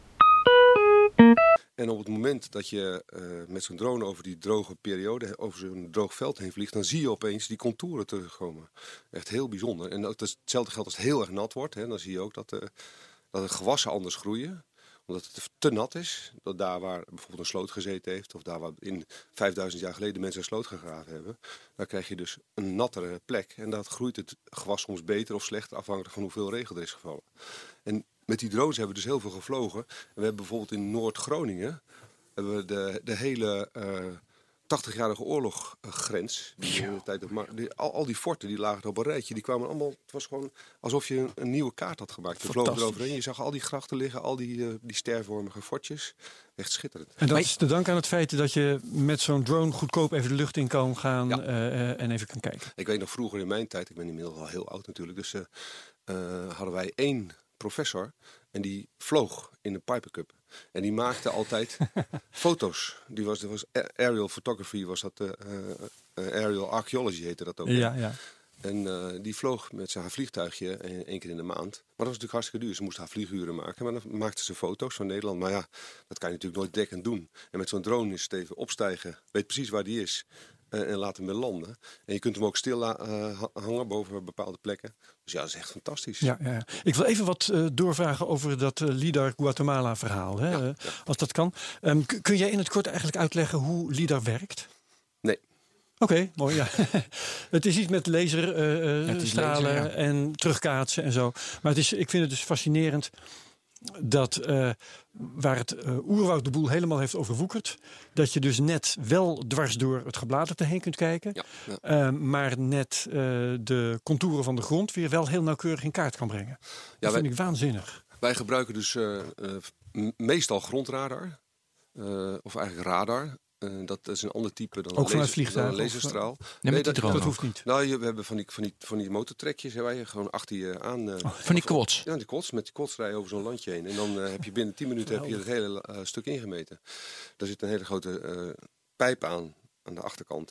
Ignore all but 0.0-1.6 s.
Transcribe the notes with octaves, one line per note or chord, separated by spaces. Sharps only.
D#6
B4
G#4
A#3
E5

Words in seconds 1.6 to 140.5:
En op het moment dat je eh, met zo'n drone over die droge periode, over zo'n droog veld heen vliegt, dan zie je opeens die contouren terugkomen. Echt heel bijzonder. En hetzelfde geldt als het heel erg nat wordt. Hè, dan zie je ook dat, eh, dat de gewassen anders groeien omdat het te nat is. Dat daar waar bijvoorbeeld een sloot gezeten heeft. Of daar waar in 5000 jaar geleden mensen een sloot gegraven hebben. Daar krijg je dus een nattere plek. En dat groeit het gewas soms beter of slechter. Afhankelijk van hoeveel regen er is gevallen. En met die drones hebben we dus heel veel gevlogen. En we hebben bijvoorbeeld in Noord-Groningen. Hebben we de, de hele eh 80-jarige oorloggrens. De tijd, al, al die forten die lagen op een rijtje. Die kwamen allemaal. Het was gewoon alsof je een, een nieuwe kaart had gemaakt. Je vloog Fantastisch. eroverheen. Je zag al die grachten liggen. Al die, eh, die stervormige fortjes. Echt schitterend. En dat Maar- is te danken aan het feit dat je met zo'n drone goedkoop even de lucht in kan gaan Ja. eh, eh, en even kan kijken. Ik weet nog vroeger in mijn tijd, ik ben inmiddels al heel oud natuurlijk, dus hadden wij één professor en die vloog in de Piper Cup. En die maakte altijd foto's. Die was, was aerial photography, was dat, eh, eh, aerial archaeology heette dat ook. Ja, ja. En eh, die vloog met zijn haar vliegtuigje eh, één keer in de maand. Maar dat was natuurlijk hartstikke duur. Ze moest haar vlieguren maken. Maar dan maakte ze foto's van Nederland. Maar ja, dat kan je natuurlijk nooit dekkend doen. En met zo'n drone is het even opstijgen. Weet precies waar die is. Eh, en laat hem weer landen. En je kunt hem ook stil eh, ha- hangen boven bepaalde plekken. Dus ja, dat is echt fantastisch. Ja, ja, ja. Ik wil even wat eh, doorvragen over dat eh, LIDAR Guatemala verhaal. Hè? Ja, Als dat kan. Ehm, kun jij in het kort eigenlijk uitleggen hoe LIDAR werkt? Nee. Oké, mooi. Ja. het is iets met laserstralen is stralen laser, ja. en terugkaatsen en zo. Maar het is, ik vind het dus fascinerend dat eh, waar het eh, oerwoud de boel helemaal heeft overwoekerd, dat je dus net wel dwars door het gebladerte heen kunt kijken, Ja, ja. eh, maar net de contouren van de grond weer wel heel nauwkeurig in kaart kan brengen. Dat wij- vind ik waanzinnig. Wij gebruiken dus meestal grondradar. of eigenlijk radar. Eh, dat is een ander type dan Ook laser- dan een of, laserstraal. met die dat, hoeft niet. Nou, je, we hebben van die, van die, van die motortrekjes je gewoon achter je aan... eh, Van die quads. Ja, die kots. Met die kots rij je over zo'n landje heen. En dan eh, heb je binnen 10 minuten heb je het hele eh, stuk ingemeten. Daar zit een hele grote eh, pijp aan, aan de achterkant.